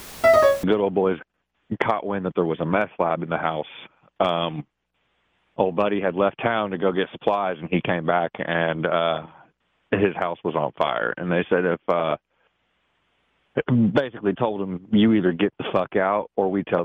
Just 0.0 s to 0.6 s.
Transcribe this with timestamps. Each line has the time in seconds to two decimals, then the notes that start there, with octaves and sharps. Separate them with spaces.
0.24 E5
0.33 D#5
0.42 C#5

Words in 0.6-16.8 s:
good old boys caught wind that there was a meth lab in the house, um, old buddy had left town to go get supplies and he came back and uh his house was on fire and they said if uh basically told him you either get the fuck out or we tell